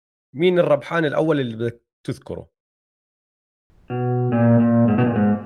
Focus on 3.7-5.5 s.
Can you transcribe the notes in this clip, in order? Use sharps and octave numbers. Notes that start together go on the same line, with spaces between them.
B2
A#2
A#2
G#2
B2
A#2
G#2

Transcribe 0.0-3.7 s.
مين الربحان الأول اللي بدك تذكره؟